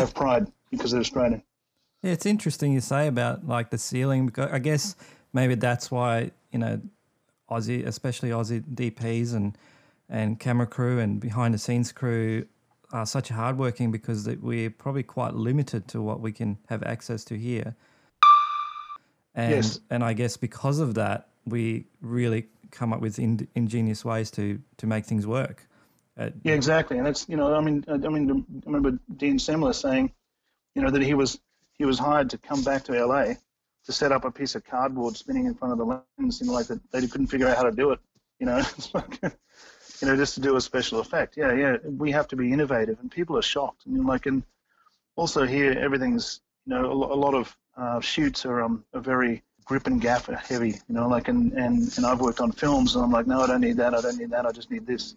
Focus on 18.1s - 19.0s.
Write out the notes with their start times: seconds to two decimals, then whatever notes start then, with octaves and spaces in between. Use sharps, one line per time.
18.23 D6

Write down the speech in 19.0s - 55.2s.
And, yes. and I guess because of that, we really come up with in, ingenious ways to, to make things work. Uh, yeah, exactly. And it's, you know, I mean, I mean, I remember Dean Semler saying, you know, that he was, he was hired to come back to LA to set up a piece of cardboard spinning in front of the lens, you know, like that they couldn't figure out how to do it. You know, you know, just to do a special effect. Yeah, yeah, we have to be innovative, and people are shocked. I mean, like, and also here, everything's, you know, a, a lot of uh, shoots are um are very grip and gaff heavy, you know, like, and, and, and I've worked on films, and I'm like, no, I don't need that, I don't need that, I just need this,